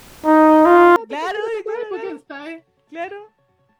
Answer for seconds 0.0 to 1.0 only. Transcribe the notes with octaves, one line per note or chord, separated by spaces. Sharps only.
D#4
F4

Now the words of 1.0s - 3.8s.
a Claro, claro, claro. sabe. Claro.